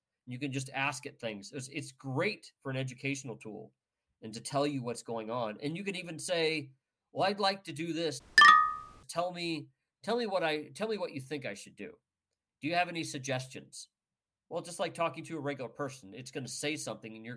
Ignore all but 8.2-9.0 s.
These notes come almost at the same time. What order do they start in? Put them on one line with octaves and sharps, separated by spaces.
A6 D6 A#6 D#6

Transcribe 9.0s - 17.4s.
Tell me, tell me what I tell me what you think I should do do you have any suggestions? Well, just like talking to a regular person, it's going to say something and you're